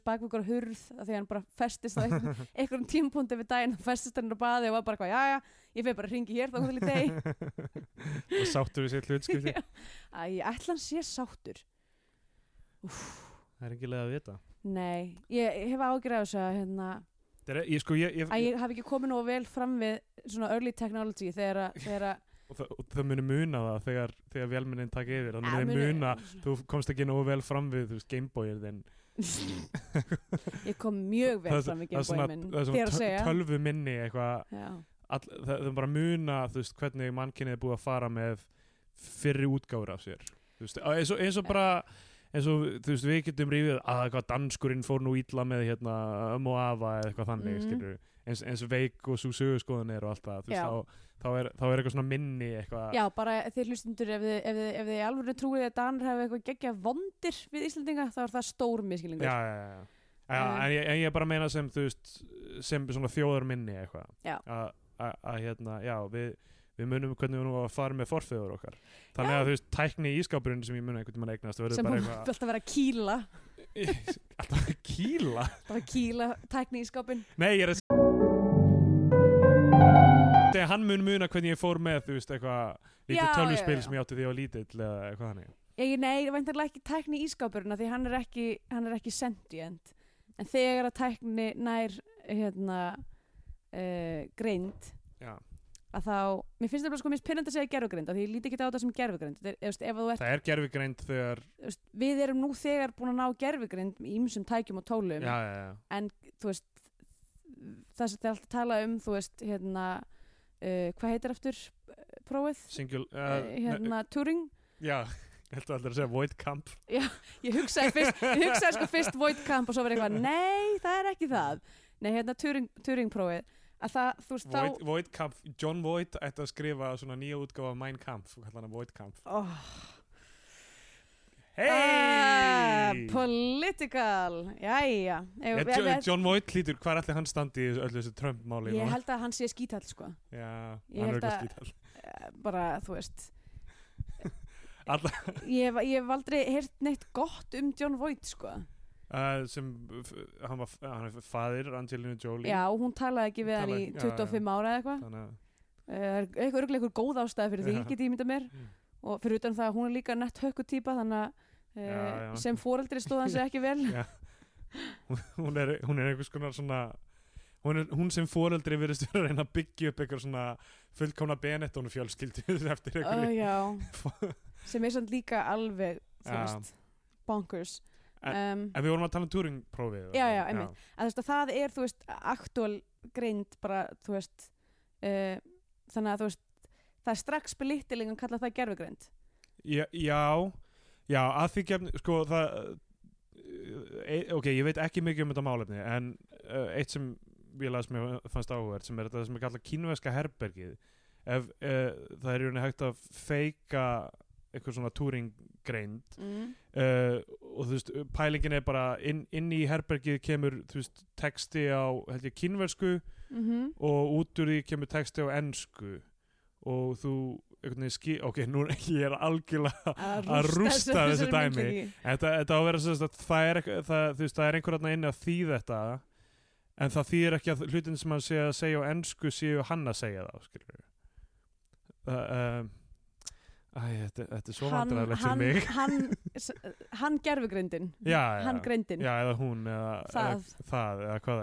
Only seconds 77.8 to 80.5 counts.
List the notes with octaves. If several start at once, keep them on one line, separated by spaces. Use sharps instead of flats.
B1 C#5
G3 A4
G1
D#3
F#1 B4
D3 C5
G1 G5
F#5
F5
F#5
C3
G5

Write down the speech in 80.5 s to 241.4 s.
segja, hann mun muna hvernig ég fór með þú veist, eitthvað lítið já. sem ég átti því að ég lítill eða eitthvað þannig ég, Nei, væntanlega ekki tækni í skápurinn af því hann er ekki, hann er ekki sentient en þegar að tækni nær hérna uh, greind já. Að þá, mér finnst það bara sko mér spinnandi að segja gerfugreind af því ég líti ekki á þetta sem gerfugreind Þetta er- það er gerfigreind þegar veist, við erum nú þegar búin að ná gerfugreind í ýmsum tækjum og tólum. Já, já, já. en þú veist það sem þið er alltaf tala um þú veist, hérna uh, hvað heitir aftur prófið? Single, Uh, uh, hérna, Turing? Já, ég held að allir að segja Void Camp. Ég hugsaði, fyrst, ég hugsaði sko fyrst Void Camp og svo verið eitthvað, nei, það er ekki það. Nei, hérna Turing, Turing prófið að það, þú veist, Void, þá Void Camp, John Void ætti að skrifa svona nýja útgáfa Mein Kampf og kalla hana Void Camp oh, Hey! ah, political. Jæja. Ja, Ef- Jo- ef- John Void hlýtur, hvað er allir hann standi í öllu þessu Trump-máli ég núna? held að hann sé skítall sko. Já, ég hann er held eitthvað að- skítal Eh, bara, þú veist. Alla, ég hef, ég hef aldrei heyrt neitt gott um John Voight sko uh, sem, hann var hann er faðir Angelina Jolie. Já, hún talaði ekki við hann í Talaði- já, 25 ára eða eitthvað. Þannig að Eh, eitthvað örgulega eitthvað góð ástæði fyrir því, get ég mynda mér. Mm. og fyrir utan það að hún er líka nett hökku típa þannig að Já, uh, já. sem foreldri stóð hann sér ekki vel. Hún er, hún er einhvers konar svona hún, er, hún sem foreldri verðist vera að reyna að byggja upp eitthvað svona fullkomna Benetton fjölskyldu eftir uh, einhverju já, sem er samt líka alveg þú veist, bonkers En- um, En við vorum að tala um Turing-prófið Já, já, einmitt. að, þú veist, að það er þú veist, aktúal greind bara, þú veist uh, þannig að þú veist það er strax belittilega að kalla það gerfugreind Já, já, já að því gefni, sko það e, ok, ég veit ekki mikið um þetta málefni en uh, eitt sem ég las mér fannst áhugverð sem er þetta sem er kallað kínveska herbergið ef uh, það er í rauninni hægt að feika eitthvað svona túringgreind mm. uh, og þú veist, pælingin er bara inn, inn í herbergið kemur þú veist, texti á, held ég, kínversku Mm og út úr því kemur texti á ensku. Og þú einhvern veginn skil, ok, nú ég er algjörlega Að rústa þessu dæmi. Þetta, þetta á að vera sagt, það er, það, það er einhver þarna inni að þýða þetta en það þýðir ekki að hlutin sem hann sé að segja á ensku séu hann að segja það skilur við um, Æ, þetta, þetta er svo vandræðilegt fyrir mig. hann, hann já, hann greindin. Já, eða hún eða, Það. eða, það, eða hvað